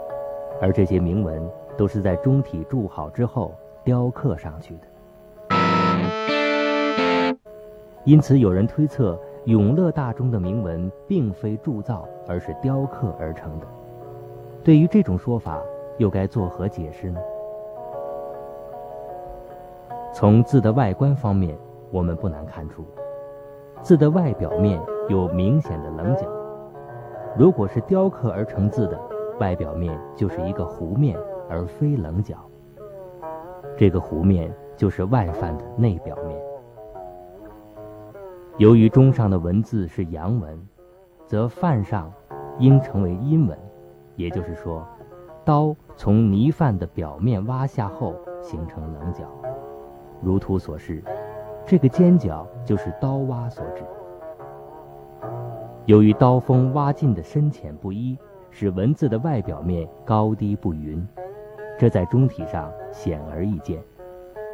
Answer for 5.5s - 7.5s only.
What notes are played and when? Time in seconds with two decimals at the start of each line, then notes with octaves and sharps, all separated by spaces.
5.51 G2 F3 A#4 B4 E5
6.03 A3
6.29 D4
6.98 C4 A4